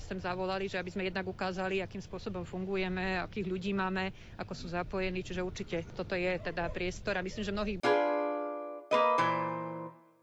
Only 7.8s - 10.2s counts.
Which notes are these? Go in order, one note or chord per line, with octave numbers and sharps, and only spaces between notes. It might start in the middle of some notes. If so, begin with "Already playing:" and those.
D4 F4 G#4 B4
A#3 B4 D#5
A#2 E3 C5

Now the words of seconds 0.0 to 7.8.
sem zavolali, že aby sme jednak ukázali, akým spôsobom fungujeme, akých ľudí máme, ako sú zapojení, čiže určite toto je teda priestor a myslím, že mnohých